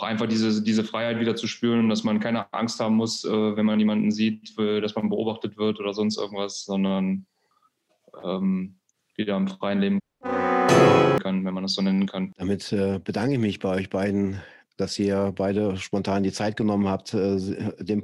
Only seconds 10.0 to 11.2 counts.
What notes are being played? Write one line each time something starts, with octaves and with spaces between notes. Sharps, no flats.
F#2 B3 C4
A1 C#3 F3 A3 E4 D#6